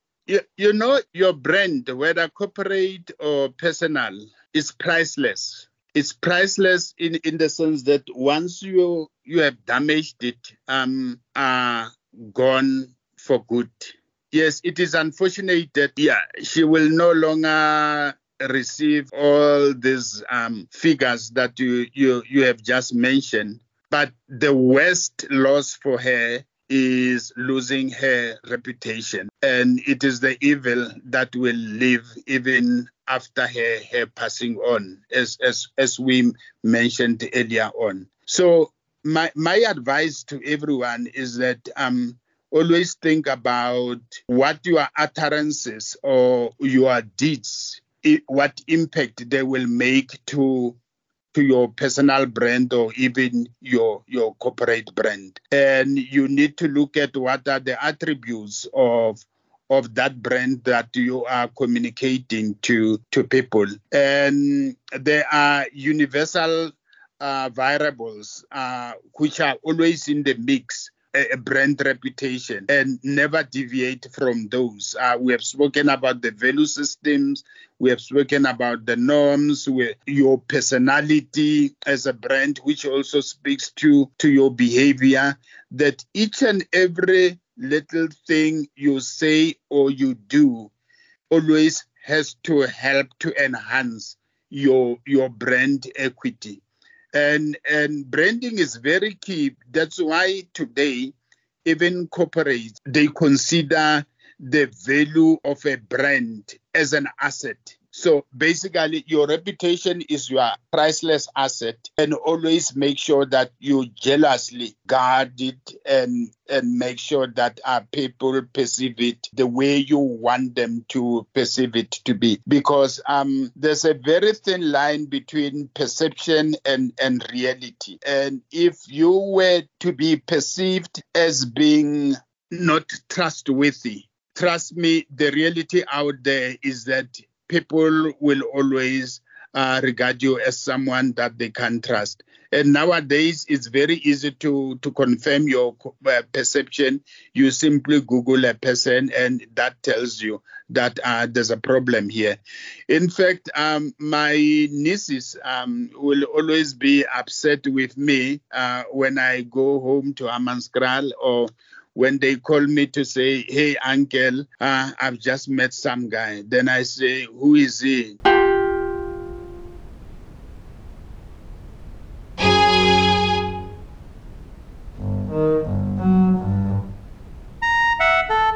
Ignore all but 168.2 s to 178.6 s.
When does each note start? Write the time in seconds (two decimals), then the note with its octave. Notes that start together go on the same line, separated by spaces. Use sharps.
168.25 F4 G4
172.39 F#2 G#4 G#5
174.97 G1
175.32 D#3
175.66 G1
175.98 F#3
176.38 G2
177.62 A#5
178.00 E5 F#5
178.30 A4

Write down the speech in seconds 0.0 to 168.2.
You, you know, your brand, whether corporate or personal, is priceless it's priceless in, in the sense that once you you have damaged it, um, are gone for good. Yes, it is unfortunate that yeah, she will no longer receive all these um, figures that you, you you have just mentioned. But the worst loss for her is losing her reputation. And it is the evil that will live even after her, her passing on, as, as, as we mentioned earlier on. So, my, my advice to everyone is that um, always think about what your utterances or your deeds, what impact they will make to to your personal brand or even your your corporate brand and you need to look at what are the attributes of of that brand that you are communicating to to people and there are universal uh, variables uh, which are always in the mix a brand reputation and never deviate from those. Uh, we have spoken about the value systems, we have spoken about the norms, your personality as a brand, which also speaks to, to your behavior, that each and every little thing you say or you do always has to help to enhance your your brand equity. And and branding is very key. That's why today even corporates they consider the value of a brand as an asset so basically, your reputation is your priceless asset, and always make sure that you jealously guard it and and make sure that uh, people perceive it the way you want them to perceive it to be. Because um, there's a very thin line between perception and and reality, and if you were to be perceived as being not trustworthy, trust me, the reality out there is that people will always uh, regard you as someone that they can trust. And nowadays, it's very easy to, to confirm your uh, perception. You simply Google a person, and that tells you that uh, there's a problem here. In fact, um, my nieces um, will always be upset with me uh, when I go home to Hammanskraal or when they call me to say, Hey, uncle, uh, I've just met some guy. Then I say, Who is he?